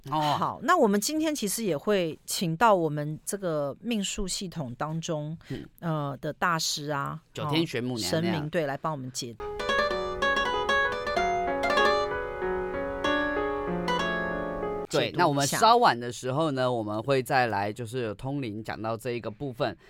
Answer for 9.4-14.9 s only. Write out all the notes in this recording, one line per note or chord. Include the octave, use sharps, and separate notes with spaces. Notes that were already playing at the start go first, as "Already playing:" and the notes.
Already playing: G#4
B4 D5
C#5
D5
F#3 D5
C#4 C#5
C#5
B4
G#4
C#5
B4
D5
D5
F#3 F5
C#4
F5
D5
G#4 C#5
D5
B4
F#3
C#4
D4 C#5
G#4
F3
B4
A3 C#5
D4
G#4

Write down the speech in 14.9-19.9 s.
对，那我们稍晚的时候呢，我们会再来就是有通灵讲到这一个部分。